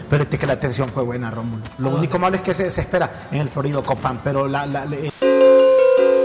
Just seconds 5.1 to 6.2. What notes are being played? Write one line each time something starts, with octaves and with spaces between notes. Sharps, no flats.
C#4 F#4 A4 C5
C5
C5
B4
C#4 F#4 A4 C5